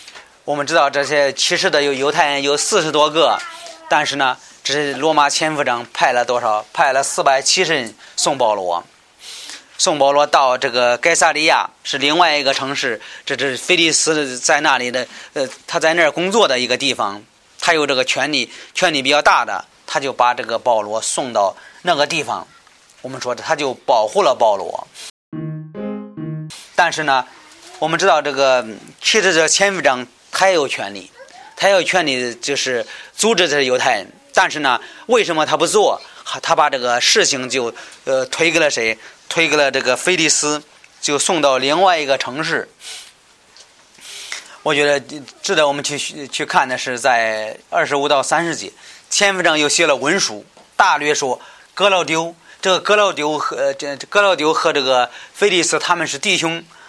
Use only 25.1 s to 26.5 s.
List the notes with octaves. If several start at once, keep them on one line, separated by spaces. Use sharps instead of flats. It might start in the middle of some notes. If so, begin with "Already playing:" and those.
D#3
G#3 C4
D#3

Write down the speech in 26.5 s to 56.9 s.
但是呢，我们知道这个其实这千夫长他也有权利，他有权利就是阻止这犹太人，但是呢，为什么他不做？他把这个事情就呃推给了谁？推给了这个菲利斯。就送到另外一个城市。我觉得值得我们去去看的是，在二十五到三十节，千夫长又写了文书，大略说格老丢这个格老丢和这格老丢和这个菲利斯他们是弟兄。